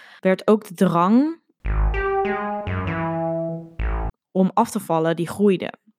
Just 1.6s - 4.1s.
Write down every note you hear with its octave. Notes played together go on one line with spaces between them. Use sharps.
G#1
G4
G#3
F#2
E3
A1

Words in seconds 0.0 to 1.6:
werd ook de drang